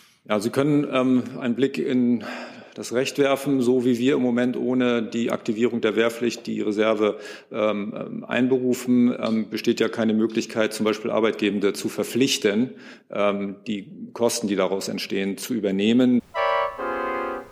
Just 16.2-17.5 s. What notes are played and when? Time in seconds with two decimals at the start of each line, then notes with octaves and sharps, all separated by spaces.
16.35 A#4 C#5 D5 E5 G5 B5
16.79 B3 C#4 F4 G4 G#4 C5